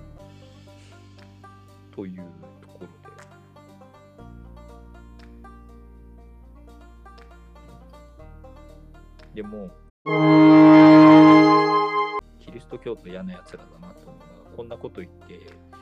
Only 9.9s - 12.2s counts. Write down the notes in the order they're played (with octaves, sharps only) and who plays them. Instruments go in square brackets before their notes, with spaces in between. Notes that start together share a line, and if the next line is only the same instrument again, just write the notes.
[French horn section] D#3 [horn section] G#4 C6